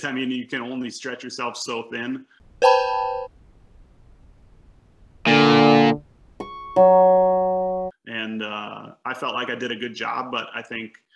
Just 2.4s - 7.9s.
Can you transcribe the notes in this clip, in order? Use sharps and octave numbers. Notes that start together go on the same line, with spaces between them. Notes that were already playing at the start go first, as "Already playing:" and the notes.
B4 C5 G5 A5 B5
A#2 D3
C#6
F#3